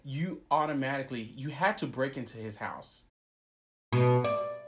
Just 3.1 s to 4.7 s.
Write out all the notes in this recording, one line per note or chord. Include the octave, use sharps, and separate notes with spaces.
B2
D5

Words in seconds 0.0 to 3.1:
You automatically, you had to break into his house.